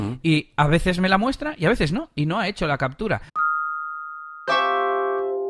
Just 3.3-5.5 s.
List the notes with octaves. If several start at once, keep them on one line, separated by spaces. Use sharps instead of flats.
D#6 F6
C3 F4 C5 E5 G#5 C#6 D6 G6